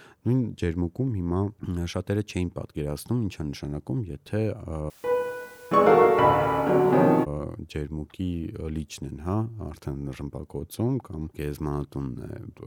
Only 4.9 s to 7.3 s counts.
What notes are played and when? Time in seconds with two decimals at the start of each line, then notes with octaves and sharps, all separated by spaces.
5.04 B4
5.71 E3 G#3 D5 C#6
5.86 F#4 A4 A#4 F5
6.18 A1 D2 B5
6.66 D3 F#3
6.92 C3 D#3 F3 C#4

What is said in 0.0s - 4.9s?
Նույն ջերմուկում հիմա շատերը չէին պատկերացնում ինչա նշանակում, եթե